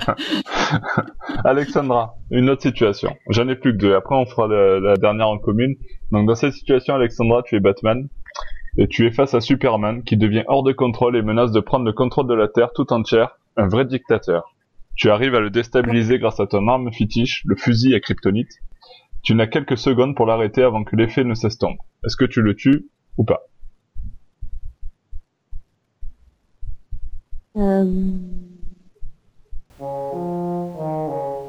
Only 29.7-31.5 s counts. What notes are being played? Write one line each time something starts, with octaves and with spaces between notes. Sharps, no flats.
C#3
F3
D#3
C#3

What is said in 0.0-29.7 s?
Alexandra, une autre situation. J'en ai plus que deux. Après, on fera la, la dernière en commune. Donc, dans cette situation, Alexandra, tu es Batman. Et tu es face à Superman, qui devient hors de contrôle et menace de prendre le contrôle de la Terre tout entière. Un vrai dictateur. Tu arrives à le déstabiliser grâce à ton arme fétiche, le fusil à kryptonite. Tu n'as quelques secondes pour l'arrêter avant que l'effet ne s'estompe. Est-ce que tu le tues ou pas Euh,